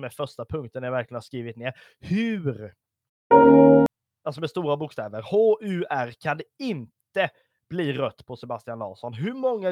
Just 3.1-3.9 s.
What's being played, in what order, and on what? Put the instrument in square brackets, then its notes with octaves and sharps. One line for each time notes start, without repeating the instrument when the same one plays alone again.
[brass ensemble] D#2 D#3 A#3 C#4 [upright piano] A#4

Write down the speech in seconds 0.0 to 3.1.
är första punkten jag verkligen har skrivit ner. Hur,